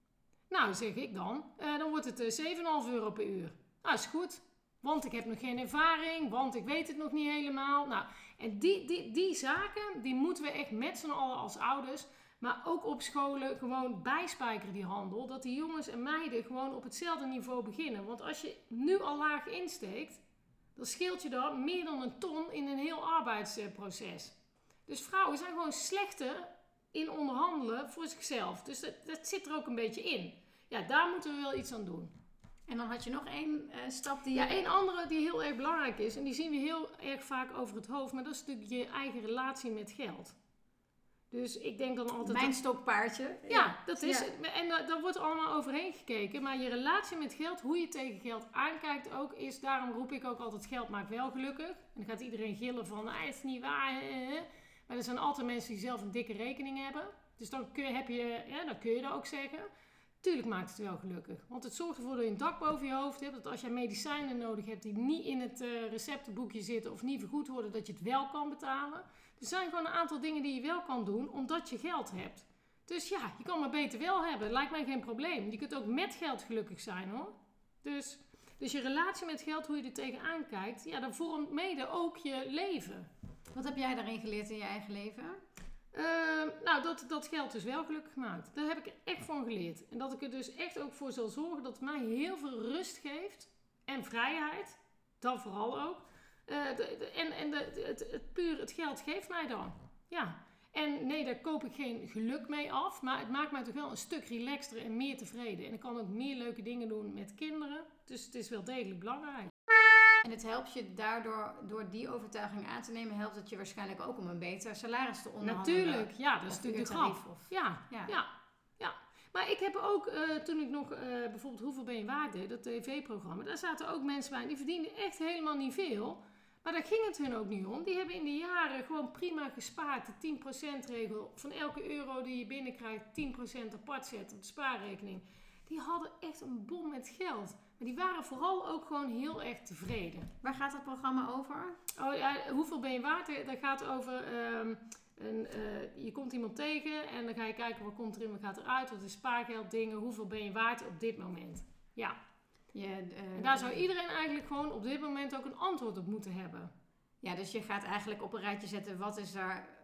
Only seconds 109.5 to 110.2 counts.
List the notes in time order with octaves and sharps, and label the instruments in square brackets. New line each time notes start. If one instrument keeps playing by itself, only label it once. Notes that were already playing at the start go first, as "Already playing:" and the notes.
[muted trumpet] A4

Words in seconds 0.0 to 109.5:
Nou, zeg ik dan, dan wordt het 7,5 euro per uur. Nou, is goed. Want ik heb nog geen ervaring, want ik weet het nog niet helemaal. Nou, en die, die, die zaken, die moeten we echt met z'n allen als ouders, maar ook op scholen gewoon bijspijkeren die handel. Dat die jongens en meiden gewoon op hetzelfde niveau beginnen. Want als je nu al laag insteekt, dan scheelt je daar meer dan een ton in een heel arbeidsproces. Dus vrouwen zijn gewoon slechter in onderhandelen voor zichzelf. Dus dat, dat zit er ook een beetje in. Ja, daar moeten we wel iets aan doen. En dan had je nog één uh, stap die... Ja, één andere die heel erg belangrijk is. En die zien we heel erg vaak over het hoofd. Maar dat is natuurlijk je eigen relatie met geld. Dus ik denk dan altijd... Mijn stokpaardje. Ja, dat is... En daar wordt allemaal overheen gekeken. Maar je relatie met geld, hoe je tegen geld aankijkt ook, is... Daarom roep ik ook altijd, geld maakt wel gelukkig. En dan gaat iedereen gillen van, ah, het is niet waar. Maar er zijn altijd mensen die zelf een dikke rekening hebben. Dus dan kun je, heb je, ja, dan kun je dat ook zeggen. Tuurlijk maakt het wel gelukkig. Want het zorgt ervoor dat je een dak boven je hoofd hebt. Dat als je medicijnen nodig hebt die niet in het uh, receptenboekje zitten of niet vergoed worden, dat je het wel kan betalen. Er zijn gewoon een aantal dingen die je wel kan doen omdat je geld hebt. Dus ja, je kan maar beter wel hebben. Lijkt mij geen probleem. Je kunt ook met geld gelukkig zijn hoor. Dus Dus je relatie met geld, hoe je er tegenaan kijkt, ja, dat vormt mede ook je leven. Wat heb jij daarin geleerd in je eigen leven? Ehm, nou, dat, dat geld dus wel gelukkig maakt. Daar heb ik er echt van geleerd. En dat ik er dus echt ook voor zal zorgen dat het mij heel veel rust geeft. En vrijheid. Dat vooral ook. Eh, de, en en de, het, het, puur het geld geeft mij dan. Ja. En nee, daar koop ik geen geluk mee af. Maar het maakt mij toch wel een stuk relaxter en meer tevreden. En ik kan ook meer leuke dingen doen met kinderen. Dus het is wel degelijk belangrijk.